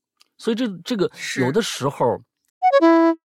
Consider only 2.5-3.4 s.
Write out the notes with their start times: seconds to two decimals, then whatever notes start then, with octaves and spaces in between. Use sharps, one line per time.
2.62 F#5
2.72 C#5
2.81 E4